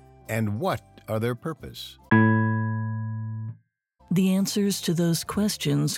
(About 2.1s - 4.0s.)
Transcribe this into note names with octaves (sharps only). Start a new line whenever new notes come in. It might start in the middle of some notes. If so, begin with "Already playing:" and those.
A2 B5 G#6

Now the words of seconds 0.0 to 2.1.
and what are their purpose.